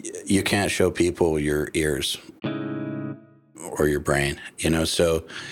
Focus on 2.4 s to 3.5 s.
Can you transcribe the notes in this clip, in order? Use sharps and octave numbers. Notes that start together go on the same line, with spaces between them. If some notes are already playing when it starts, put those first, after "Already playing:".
A2 C#3 G#3 D#4 E4